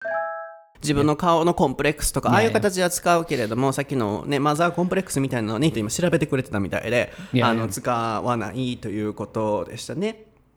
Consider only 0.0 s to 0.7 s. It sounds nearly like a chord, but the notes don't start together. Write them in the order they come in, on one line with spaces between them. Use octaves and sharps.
G6 E5 G#6 G#5 E6